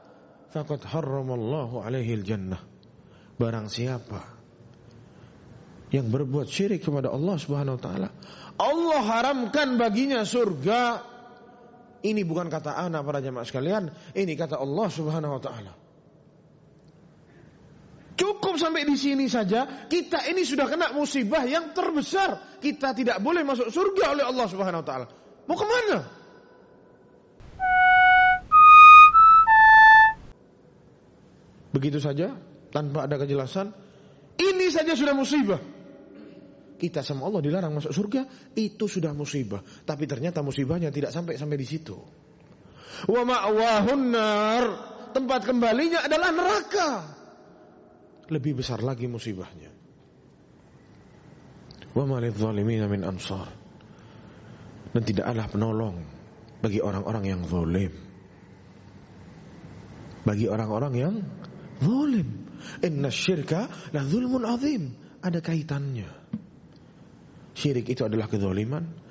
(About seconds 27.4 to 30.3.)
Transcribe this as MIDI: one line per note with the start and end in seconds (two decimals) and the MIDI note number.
27.62 28.35 78
28.54 29.07 87
29.14 29.41 88
29.49 30.09 81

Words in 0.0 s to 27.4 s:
faqad harramallahu alaihi jannah." Barang siapa yang berbuat syirik kepada Allah Subhanahu wa taala, Allah haramkan baginya surga. Ini bukan kata ana para jemaah sekalian, ini kata Allah Subhanahu wa taala. Cukup sampai di sini saja, kita ini sudah kena musibah yang terbesar. Kita tidak boleh masuk surga oleh Allah Subhanahu wa taala. Mau ke mana?